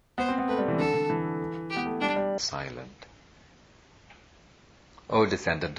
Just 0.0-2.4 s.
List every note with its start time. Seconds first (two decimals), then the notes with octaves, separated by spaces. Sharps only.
0.18 B3 C5
0.29 C4
0.38 B3
0.48 A3 B4
0.59 G3
0.68 E3
0.78 D3 A4
0.94 D3
1.10 E3
1.70 G4
1.76 B3
1.86 A3
2.01 G3 D4
2.16 G3